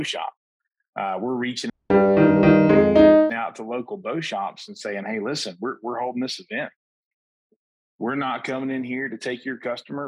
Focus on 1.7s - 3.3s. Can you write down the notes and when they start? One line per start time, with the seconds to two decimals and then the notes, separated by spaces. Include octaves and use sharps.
1.90 G2 G3
2.17 D#3
2.29 G2
2.43 D#3
2.69 F2 G#3
2.96 D#4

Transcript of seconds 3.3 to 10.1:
out to local bow shops and saying, hey, listen, we're we're holding this event. We're not coming in here to take your customer.